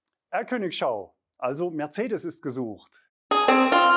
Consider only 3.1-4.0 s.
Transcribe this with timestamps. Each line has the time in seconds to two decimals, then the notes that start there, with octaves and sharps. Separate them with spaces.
3.31 G#4
3.48 C4
3.72 F4